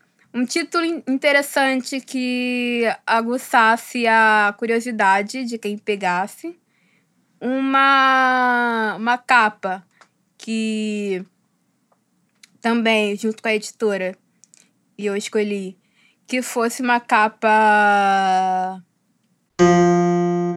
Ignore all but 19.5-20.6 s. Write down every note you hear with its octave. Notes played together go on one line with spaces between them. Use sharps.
F3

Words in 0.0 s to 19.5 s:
um título in- interessante que aguçasse a curiosidade de quem pegasse. uma, uma capa que também, junto com a editora, e eu escolhi que fosse uma capa.